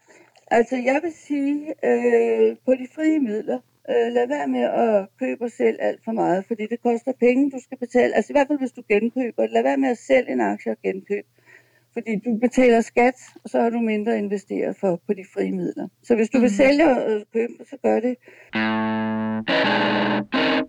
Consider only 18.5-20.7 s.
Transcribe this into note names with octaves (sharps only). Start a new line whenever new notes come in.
A2
F2 C#4 E4 B4 D#5
B2 G#3 A3 D4 D#4 G#4
C4 C#4 D#4 A#4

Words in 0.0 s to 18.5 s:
Altså jeg vil sige, øh, på de frie midler, øh, lad være med at købe og sælge alt for meget, fordi det koster penge, du skal betale. Altså i hvert fald hvis du genkøber, lad være med at sælge en aktie og genkøbe. Fordi du betaler skat, og så har du mindre at investere for på de frie midler. Så hvis du mm. vil sælge og øh, købe, så gør det